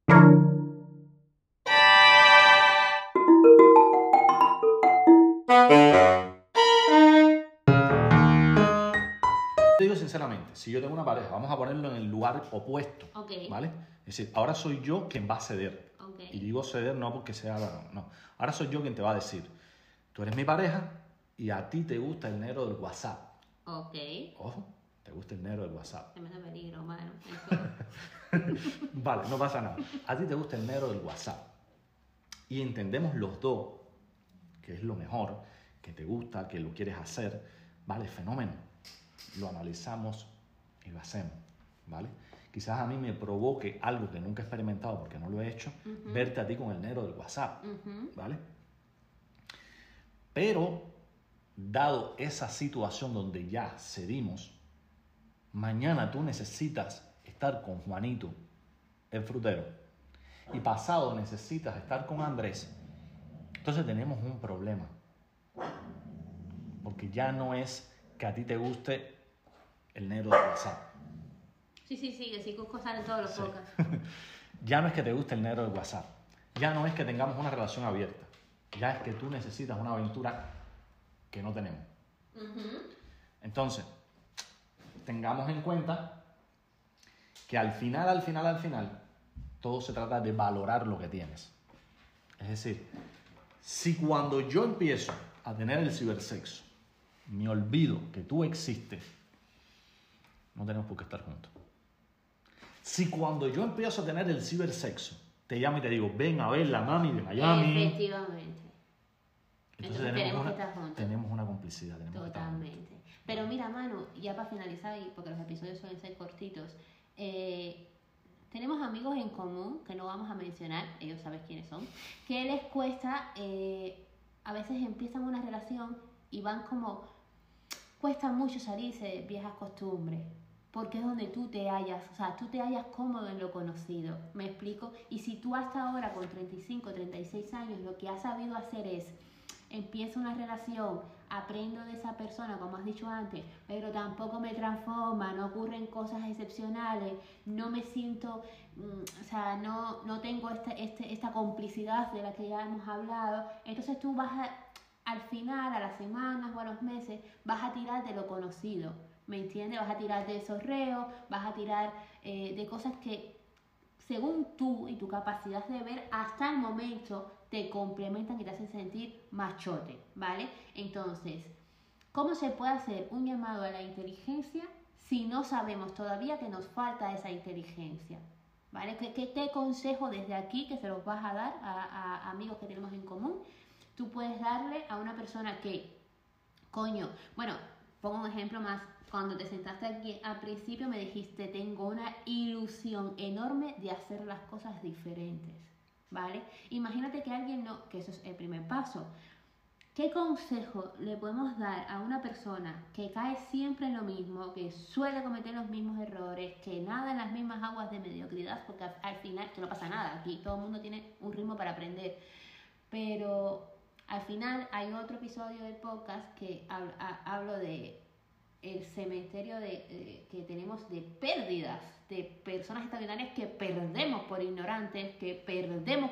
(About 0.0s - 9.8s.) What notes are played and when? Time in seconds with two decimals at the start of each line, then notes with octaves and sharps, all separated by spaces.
0.08 D3 F3 D4 E4 A#4 C#5
1.68 D5 G5 A5 B5
3.15 F#4
3.28 E4
3.44 A#4
3.59 F#4
3.76 A5
3.93 F#5
4.13 G5
4.29 C6
4.41 B5
4.63 A4
4.83 F#5
5.07 E4
5.49 B3
5.70 D3
5.92 F#2
6.55 A#4 B5
6.90 D#4
7.67 C#3
7.90 D#1
8.11 D#2
8.56 G#3
8.94 A#6
9.23 B5
9.58 D#5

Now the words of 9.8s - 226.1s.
digo sinceramente, si yo tengo una pareja, vamos a ponerlo en el lugar opuesto, Ok. ¿vale? Es decir, ahora soy yo quien va a ceder. Y digo ceder no porque sea, no. Ahora soy yo quien te va a decir, tú eres mi pareja y a ti te gusta el negro del WhatsApp. Ok. Ojo, te gusta el negro del WhatsApp. Peligro, mano. Vale, no pasa nada. A ti te gusta el negro del WhatsApp. Y entendemos los dos que es lo mejor, que te gusta, que lo quieres hacer. Vale, fenómeno. Lo analizamos y lo hacemos. ¿Vale? Quizás a mí me provoque algo que nunca he experimentado porque no lo he hecho, verte a ti con el negro del WhatsApp. ¿Vale? Pero, dado esa situación donde ya cedimos, mañana tú necesitas estar con Juanito, el frutero, y pasado necesitas estar con Andrés, entonces tenemos un problema. Porque ya no es que a ti te guste el negro de WhatsApp. Sí, sí, sí, que sí, Cusco sale en todos los Sí. podcasts. Ya no es que te guste el negro de WhatsApp. Ya no es que tengamos una relación abierta. Ya es que tú necesitas una aventura que no tenemos. Entonces, tengamos en cuenta que al final, al final, al final, todo se trata de valorar lo que tienes. Es decir, si cuando yo empiezo a tener el cibersexo, me olvido que tú existes, no tenemos por qué estar juntos. Si cuando yo empiezo a tener el cibersexo, te llamo y te digo, ven a ver la mami de Miami, Efectivamente. entonces Entonces tenemos una, que estar juntos. tenemos una complicidad. Tenemos que estar juntos. Totalmente. Pero mira, Manu, ya para finalizar, porque los episodios suelen ser cortitos, eh, tenemos amigos en común que no vamos a mencionar, ellos saben quiénes son, que les cuesta, eh, a veces empiezan una relación y van como, cuesta mucho salirse de viejas costumbres. Porque es donde tú te hallas, o sea, tú te hallas cómodo en lo conocido, ¿me explico? Y si tú hasta ahora con 35, 36 años lo que has sabido hacer es empiezo una relación, aprendo de esa persona, como has dicho antes, pero tampoco me transforma, no ocurren cosas excepcionales, no me siento, mm, o sea, no, no tengo esta, este, esta complicidad de la que ya hemos hablado, entonces tú vas a, al final, a las semanas o a los meses, vas a tirar de lo conocido, ¿me entiendes? Vas a tirar de esos reos, vas a tirar eh, de cosas que según tú y tu capacidad de ver, hasta el momento te complementan y te hacen sentir machote, ¿vale? Entonces, ¿cómo se puede hacer un llamado a la inteligencia si no sabemos todavía que nos falta esa inteligencia? ¿Vale? ¿Qué, qué, qué consejo desde aquí que se los vas a dar a, a amigos que tenemos en común? Tú puedes darle a una persona que, coño, bueno, pongo un ejemplo más. Cuando te sentaste aquí al principio me dijiste, tengo una ilusión enorme de hacer las cosas diferentes, ¿vale? Imagínate que alguien no, que eso es el primer paso. ¿Qué consejo le podemos dar a una persona que cae siempre en lo mismo, que suele cometer los mismos errores, que nada en las mismas aguas de mediocridad? Porque al, al final, que no pasa nada, aquí todo el mundo tiene un ritmo para aprender. Pero al final hay otro episodio del podcast que hablo de el cementerio de, eh, que tenemos de pérdidas de personas extraordinarias que perdemos por ignorantes, que perdemos